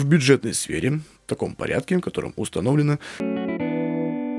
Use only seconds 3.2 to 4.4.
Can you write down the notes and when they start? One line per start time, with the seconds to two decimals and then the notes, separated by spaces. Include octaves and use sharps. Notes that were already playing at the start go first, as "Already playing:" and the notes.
Already playing: F#3 A3 C#4
3.36 F#4
3.48 E4
3.59 E3 B3 D4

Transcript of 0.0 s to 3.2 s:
бюджетной сфере в таком порядке, в котором установлено,